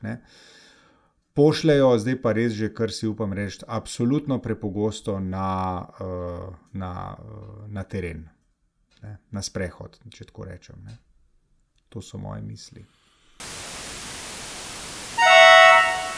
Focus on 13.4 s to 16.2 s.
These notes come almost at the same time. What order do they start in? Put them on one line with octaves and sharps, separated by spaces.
A#5 F#5 E5 C#6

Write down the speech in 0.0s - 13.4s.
Ne. Pošljajo, zdaj pa res že, kar si upam reči, absolutno prepogosto na, uh, na, na teren, ne, na sprehod, če tako rečem. Ne. To so moje misli.